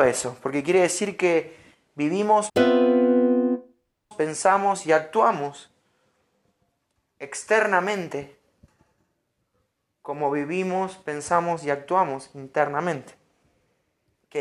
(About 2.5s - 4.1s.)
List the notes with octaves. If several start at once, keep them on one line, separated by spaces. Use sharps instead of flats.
B3 C4 F4 B4 E5